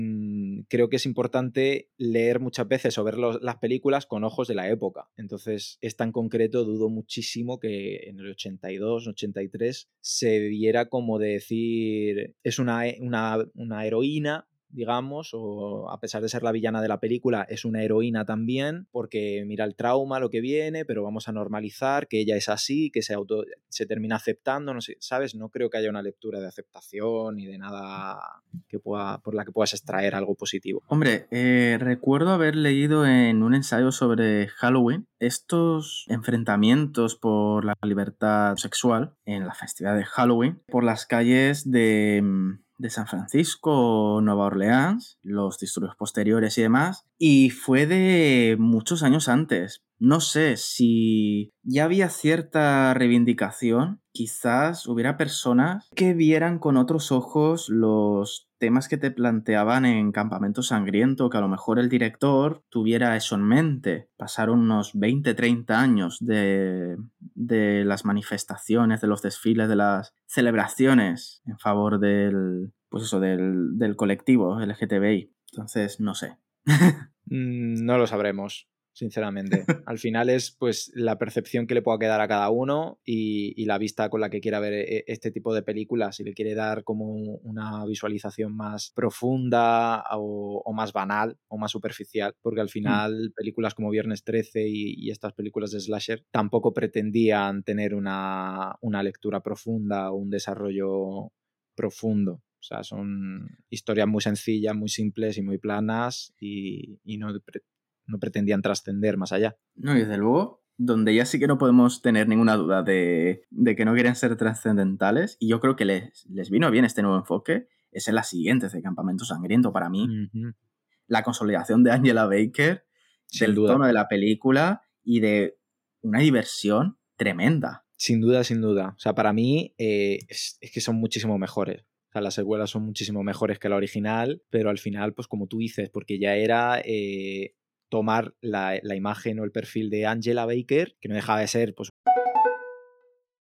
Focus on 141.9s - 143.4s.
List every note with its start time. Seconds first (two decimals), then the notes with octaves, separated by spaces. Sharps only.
142.06 F#5
142.16 B4
142.26 F#5
142.35 A5
142.45 B4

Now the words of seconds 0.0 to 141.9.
creo que es importante leer muchas veces o ver las películas con ojos de la época. Entonces, esta en concreto dudo muchísimo que en el 82, 83 se viera como de decir, es una, he- una, una heroína digamos, o a pesar de ser la villana de la película, es una heroína también, porque mira el trauma, lo que viene, pero vamos a normalizar que ella es así, que se, auto, se termina aceptando, no sé, ¿sabes? No creo que haya una lectura de aceptación ni de nada que pueda, por la que puedas extraer algo positivo. Hombre, eh, recuerdo haber leído en un ensayo sobre Halloween estos enfrentamientos por la libertad sexual en la festividad de Halloween por las calles de, mm, de San Francisco, Nueva Orleans, los disturbios posteriores y demás, y fue de muchos años antes. No sé si ya había cierta reivindicación, quizás hubiera personas que vieran con otros ojos los temas que te planteaban en Campamento Sangriento, que a lo mejor el director tuviera eso en mente. Pasaron unos 20, 30 años de, de las manifestaciones, de los desfiles, de las celebraciones en favor del, pues eso, del, del colectivo LGTBI. Entonces, no sé. Mm, No lo sabremos, sinceramente. Al final es pues la percepción que le pueda quedar a cada uno y, y la vista con la que quiera ver e- este tipo de películas. Si le quiere dar como una visualización más profunda o, o más banal o más superficial, porque al final películas como Viernes 13 y, y estas películas de slasher tampoco pretendían tener una, una lectura profunda o un desarrollo profundo. O sea, son historias muy sencillas, muy simples y muy planas y, y no, pre- no pretendían trascender más allá. No, y desde luego, donde ya sí que no podemos tener ninguna duda de, de que no quieren ser trascendentales, y yo creo que les, les vino bien este nuevo enfoque, es en las siguientes de Campamento Sangriento para mí. La consolidación de Angela Baker, Sin del duda. tono de la película y de una diversión tremenda. Sin duda, sin duda. O sea, para mí eh, es, es que son muchísimo mejores. O sea, las secuelas son muchísimo mejores que la original, pero al final, pues como tú dices, porque ya era eh, tomar la, imagen o el perfil de Angela Baker, que no dejaba de ser pues